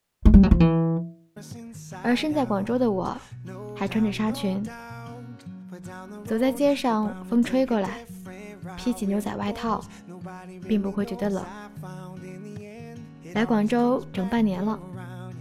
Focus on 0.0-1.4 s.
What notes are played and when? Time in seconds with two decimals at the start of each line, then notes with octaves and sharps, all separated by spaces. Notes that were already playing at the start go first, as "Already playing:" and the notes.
0.25 G#3
0.34 G3
0.43 F#3
0.51 F3
0.60 E3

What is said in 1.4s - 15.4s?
而身在广州的我，还穿着纱裙。走在街上，风吹过来，披起牛仔外套，并不会觉得冷。来广州整半年了，